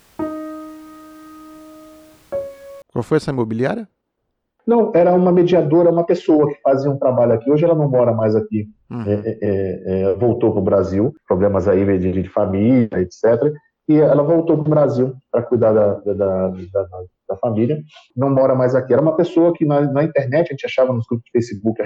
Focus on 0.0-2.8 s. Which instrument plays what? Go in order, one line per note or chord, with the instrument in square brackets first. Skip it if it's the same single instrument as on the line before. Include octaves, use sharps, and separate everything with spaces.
[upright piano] D#4
C#5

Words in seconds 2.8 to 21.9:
Qual foi essa imobiliária? Não, era uma mediadora, uma pessoa que fazia um trabalho aqui. Hoje ela não mora mais aqui. Uhum. É, é, é, voltou para o Brasil, problemas aí de, de, família, etc. E ela voltou para o Brasil para cuidar da, da, da, da, família. Não mora mais aqui. Era uma pessoa que na, na internet a gente achava nos grupos de Facebook a